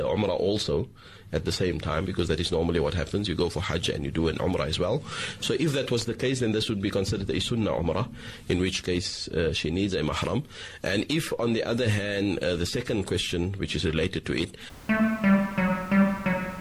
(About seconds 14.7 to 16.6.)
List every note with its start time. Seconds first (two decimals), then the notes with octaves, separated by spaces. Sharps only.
14.89 A3
15.24 G3
15.58 F#3
15.91 G3
16.26 F#3